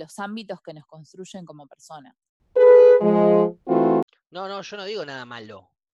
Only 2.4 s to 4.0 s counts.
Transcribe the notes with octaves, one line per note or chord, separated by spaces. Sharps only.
G#4 A4 B4
F3 G#3
E3 A3 C4 F4 F#4